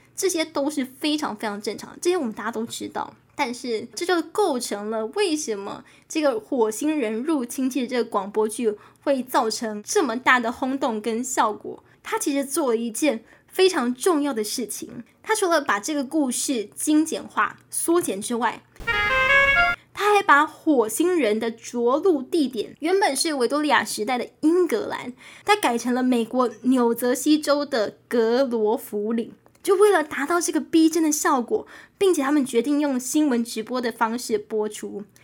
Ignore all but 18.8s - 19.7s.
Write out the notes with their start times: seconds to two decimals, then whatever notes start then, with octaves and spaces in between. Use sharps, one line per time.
18.87 A#4
18.92 G#4
19.10 C5
19.29 C#5
19.46 C#5
19.56 F5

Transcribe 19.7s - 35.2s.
他还把火星人的着陆地点原本是维多利亚时代的英格兰，他改成了美国纽泽西州的格罗弗岭。就为了达到这个逼真的效果，并且他们决定用新闻直播的方式播出，